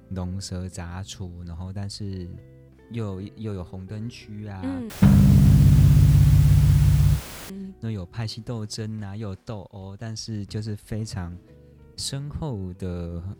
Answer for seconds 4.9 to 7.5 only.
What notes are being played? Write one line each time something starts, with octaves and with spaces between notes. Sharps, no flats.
G1 C2 F#2